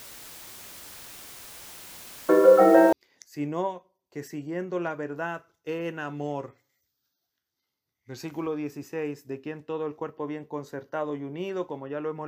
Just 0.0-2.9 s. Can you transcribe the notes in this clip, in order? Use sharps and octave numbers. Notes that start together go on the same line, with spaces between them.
D#4 G4 B4 D#5 B5
B4 C5
E4 A#4 E5 G5 E6
C#5 E5 A#5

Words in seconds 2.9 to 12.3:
sino que siguiendo la verdad en amor Versículo 16, de quien todo el cuerpo bien concertado y unido, como ya lo hemos